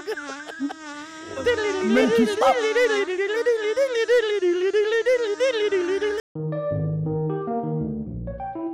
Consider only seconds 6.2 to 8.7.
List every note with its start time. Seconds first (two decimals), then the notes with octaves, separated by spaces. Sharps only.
6.35 D#3
6.52 D5
6.71 G#1
7.06 D#3
7.30 G4
7.47 A#3
7.63 D#3
7.81 D2
8.06 A#1
8.27 C#5
8.40 G5
8.55 E4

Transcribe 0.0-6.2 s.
good. Make you stop.